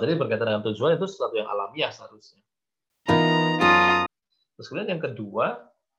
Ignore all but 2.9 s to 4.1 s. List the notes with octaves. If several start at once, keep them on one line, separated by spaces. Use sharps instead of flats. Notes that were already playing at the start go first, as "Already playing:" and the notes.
E3 B3 D#4 F4 A#4 A#5 B5
F#2 C#4 F4 A4 D5 A#5 D#6